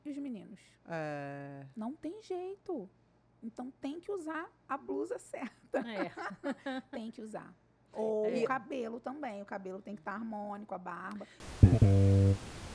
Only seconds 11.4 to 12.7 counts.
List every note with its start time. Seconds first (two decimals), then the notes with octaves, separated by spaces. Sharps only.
11.63 F2
11.72 A2
11.82 G2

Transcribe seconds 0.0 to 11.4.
E os meninos? É... Não tem jeito. Então tem que usar a blusa certa. É. tem que usar. Ou É. o cabelo também. O cabelo tem que estar harmônico, a barba.